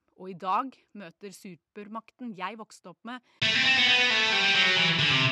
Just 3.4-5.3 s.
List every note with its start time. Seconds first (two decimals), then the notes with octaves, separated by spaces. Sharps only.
3.43 A3
3.55 C4
3.66 C4
3.77 B3
3.89 B3
4.10 A3
4.32 G3
4.55 F#3
4.77 E3
4.99 D3
5.10 C3